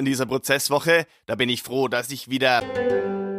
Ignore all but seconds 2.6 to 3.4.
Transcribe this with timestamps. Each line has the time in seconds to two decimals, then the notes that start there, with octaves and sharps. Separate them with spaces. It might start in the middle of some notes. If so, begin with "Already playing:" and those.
2.61 C4
2.75 B3
2.90 G3